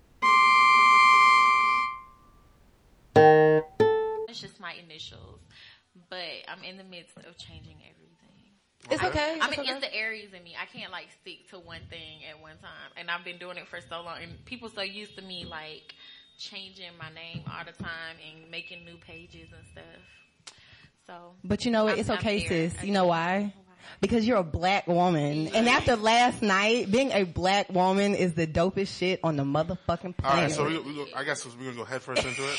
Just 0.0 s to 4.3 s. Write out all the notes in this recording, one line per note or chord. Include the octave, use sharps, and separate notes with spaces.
C6 D6
D#3
A4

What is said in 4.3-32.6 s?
It's just my initials, but I'm in the midst of changing everything. It's okay. I It's mean, okay. it's the Aries in me. I can't like stick to one thing at one time, and I've been doing it for so long. And people so used to me like changing my name all the time and making new pages and stuff. So, But you know? I'm- It's okay, sis. You know why? Because you're a black woman. And after last night, being a black woman is the dopest shit on the motherfucking planet. All right, so we, we go, I guess we're gonna go head first into it.